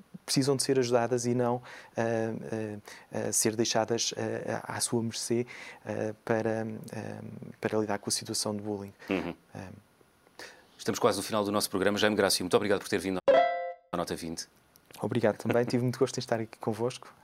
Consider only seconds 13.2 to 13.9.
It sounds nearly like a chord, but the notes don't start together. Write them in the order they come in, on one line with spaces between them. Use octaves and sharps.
C#5 C5 E5 F5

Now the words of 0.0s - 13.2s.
precisam de ser ajudadas e não uh, uh, ser deixadas à sua mercê para, para lidar com a situação de bullying. Uhum. Estamos quase no final do nosso programa. Jaime Graça, muito obrigado por ter vindo